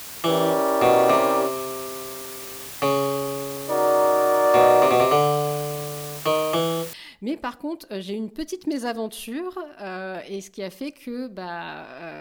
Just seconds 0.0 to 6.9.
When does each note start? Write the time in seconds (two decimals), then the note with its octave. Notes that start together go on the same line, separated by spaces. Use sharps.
0.24 E3 C#4 E4 G4 A#4 D5
0.82 B2
1.10 C3
2.82 C#3
3.68 D#4 F#4 A#4 D5
4.54 B2
4.82 C3
4.91 B2
5.00 C3
5.11 D3
6.26 D#3
6.53 E3